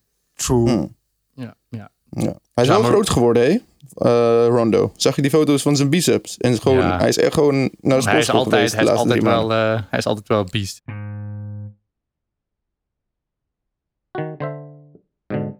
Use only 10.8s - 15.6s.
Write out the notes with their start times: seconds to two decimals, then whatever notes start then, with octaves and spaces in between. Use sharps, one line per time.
10.88 G#2
14.15 D#3 F#4
14.40 D3 C5 E5
15.30 G#2 B2 D3